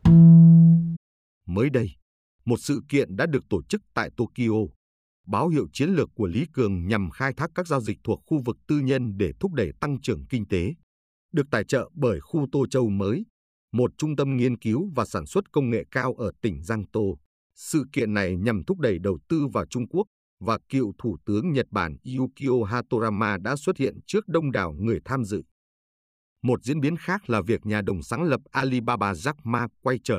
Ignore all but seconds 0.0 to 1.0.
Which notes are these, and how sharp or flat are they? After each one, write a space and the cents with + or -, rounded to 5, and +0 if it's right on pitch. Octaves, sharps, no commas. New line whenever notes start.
E3 +10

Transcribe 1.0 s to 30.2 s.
Mới đây, một sự kiện đã được tổ chức tại Tokyo. Báo hiệu chiến lược của Lý Cường nhằm khai thác các giao dịch thuộc khu vực tư nhân để thúc đẩy tăng trưởng kinh tế. Được tài trợ bởi khu Tô Châu mới, một trung tâm nghiên cứu và sản xuất công nghệ cao ở tỉnh Giang Tô. Sự kiện này nhằm thúc đẩy đầu tư vào Trung Quốc và cựu Thủ tướng Nhật Bản Yukio Hatorama đã xuất hiện trước đông đảo người tham dự. Một diễn biến khác là việc nhà đồng sáng lập Alibaba Jack Ma quay trở